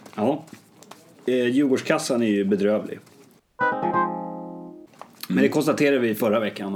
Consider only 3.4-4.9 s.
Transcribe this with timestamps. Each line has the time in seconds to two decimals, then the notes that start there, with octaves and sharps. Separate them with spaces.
3.60 C4 D#4 B4
3.71 G#3 C4
3.82 F3 G#3
3.93 F3 G#3 C5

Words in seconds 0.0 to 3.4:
Ja. Eh, Djurgårdskassan är ju bedrövlig.